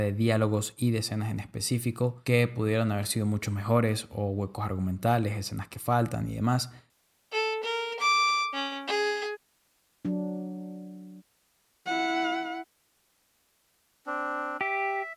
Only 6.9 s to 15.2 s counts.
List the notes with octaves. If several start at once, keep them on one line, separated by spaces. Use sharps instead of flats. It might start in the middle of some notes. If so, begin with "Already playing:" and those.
A4
A#4
D6
C#4
G#4
F#3 D4
E4 F#5
C4 D4
G4 E5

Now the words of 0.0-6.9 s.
de diálogos y de escenas en específico que pudieron haber sido mucho mejores o huecos argumentales, escenas que faltan y demás,